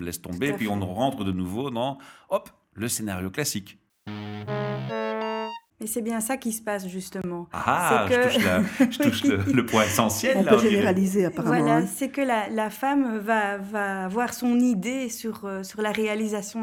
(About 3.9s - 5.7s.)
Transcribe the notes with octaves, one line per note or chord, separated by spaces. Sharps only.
G#2
C2 G#3
A3 C#5
A#5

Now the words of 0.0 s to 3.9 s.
laisse tomber, et puis fait. on rentre de nouveau dans, hop, le scénario classique.